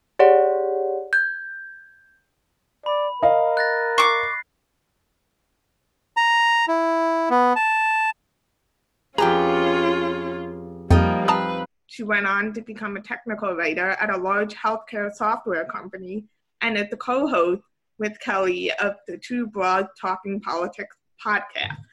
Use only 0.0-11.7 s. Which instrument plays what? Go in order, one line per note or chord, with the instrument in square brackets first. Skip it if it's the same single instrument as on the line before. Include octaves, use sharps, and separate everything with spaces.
[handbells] G4 G#4 C#5 D5 F#5
G6 G#6
[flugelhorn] D5 [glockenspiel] B5
[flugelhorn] A#4 [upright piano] D#5 F5
[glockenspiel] F#6 A6 A#6
[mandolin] C#6 D6 [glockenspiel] C7
[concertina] A#5
E4
B3
A5
[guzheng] F2 G4 B4 [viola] C#4 F4 [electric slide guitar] G#4 G5 [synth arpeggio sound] A#5
[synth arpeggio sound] F2 [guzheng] F3 D#4 [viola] G3 A#3
[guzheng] C4 [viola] B4 [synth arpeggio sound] A5 A#5 D#6